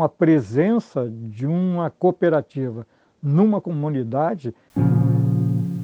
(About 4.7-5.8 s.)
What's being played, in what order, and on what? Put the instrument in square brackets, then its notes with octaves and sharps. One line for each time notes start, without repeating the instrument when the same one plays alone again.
[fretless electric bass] A#2 C#3 F3 C#4